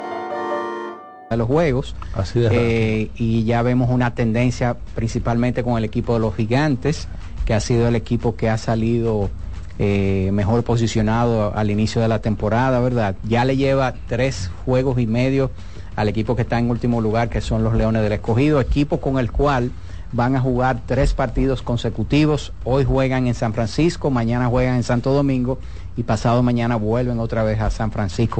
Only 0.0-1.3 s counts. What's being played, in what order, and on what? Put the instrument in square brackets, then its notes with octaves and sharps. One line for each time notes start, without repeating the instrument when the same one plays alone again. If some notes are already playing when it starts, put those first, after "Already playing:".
Already playing: [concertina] A3 D4 F4 A#4 [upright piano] F5 F#5
[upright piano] F5
[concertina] A3 D4 F4 A#4 [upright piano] D5
[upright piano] D5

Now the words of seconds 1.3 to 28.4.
de los juegos. Así de Eh, y ya vemos una tendencia principalmente con el equipo de los gigantes, que ha sido el equipo que ha salido eh, mejor posicionado al inicio de la temporada, ¿verdad? Ya le lleva tres juegos y medio al equipo que está en último lugar, que son los Leones del Escogido, equipo con el cual van a jugar tres partidos consecutivos. Hoy juegan en San Francisco, mañana juegan en Santo Domingo y pasado mañana vuelven otra vez a San Francisco,